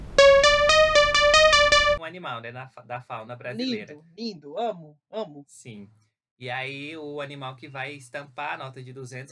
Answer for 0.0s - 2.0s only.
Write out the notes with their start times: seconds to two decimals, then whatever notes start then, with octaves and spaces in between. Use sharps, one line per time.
0.18 C#5
0.44 D5
0.69 D#5
0.95 D5
1.14 D5
1.34 D#5
1.53 D5
1.72 D5